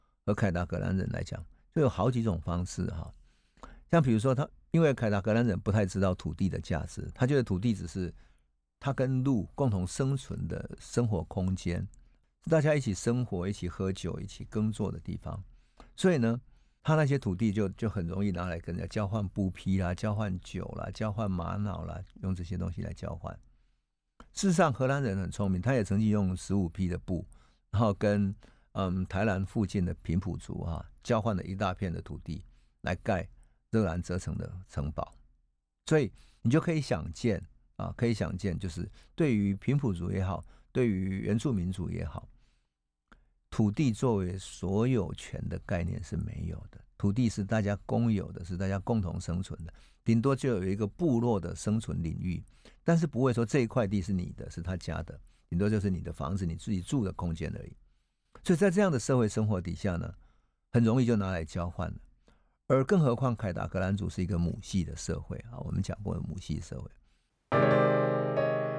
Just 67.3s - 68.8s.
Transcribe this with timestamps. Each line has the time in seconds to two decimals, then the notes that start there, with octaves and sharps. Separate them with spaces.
67.52 C3 D#3 G#3 D5
67.62 C#5
67.71 C5 D5
68.37 C#5 D#5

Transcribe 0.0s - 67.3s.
和凯达格兰人来讲，就有好几种方式，哈。像比如说，他因为凯达格兰人不太知道土地的价值，他觉得土地只是他跟鹿共同生存的生活空间，大家一起生活、一起喝酒、一起耕作的地方。所以呢，他那些土地就就很容易拿来跟人家交换布匹啦、交换酒啦、交换玛瑙啦，用这些东西来交换。事实上，荷兰人很聪明，他也曾经用十五匹的布，然后跟嗯台南附近的平埔族啊交换了一大片的土地来盖热兰遮城的城堡。所以你就可以想见啊，可以想见，就是对于平埔族也好，对于原住民族也好。土地作为所有权的概念是没有的，土地是大家公有的，是大家共同生存的，顶多就有一个部落的生存领域，但是不会说这一块地是你的，是他家的，顶多就是你的房子，你自己住的空间而已。所以在这样的社会生活底下呢，很容易就拿来交换了。而更何况凯达格兰族是一个母系的社会啊，我们讲过的母系社会，